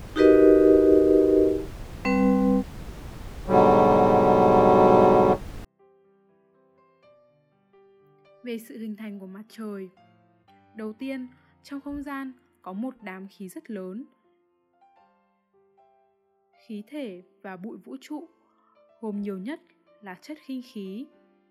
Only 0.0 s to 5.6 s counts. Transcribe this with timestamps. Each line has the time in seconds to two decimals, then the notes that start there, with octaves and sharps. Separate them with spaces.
0.16 D#4 F#4 G4 A#4 B4 D#5
2.05 G3 C4 B4
3.46 G#2 B2 D3 F#3 G3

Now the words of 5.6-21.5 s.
Về sự hình thành của mặt trời, đầu tiên, trong không gian có một đám khí rất lớn khí thể và bụi vũ trụ gồm nhiều nhất là chất khinh khí,